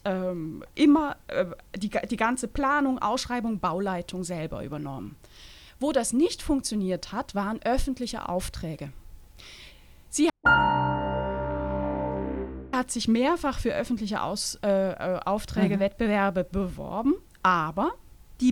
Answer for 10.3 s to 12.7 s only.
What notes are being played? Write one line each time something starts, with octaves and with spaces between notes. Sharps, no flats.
C2 D4 A5 A#5 F6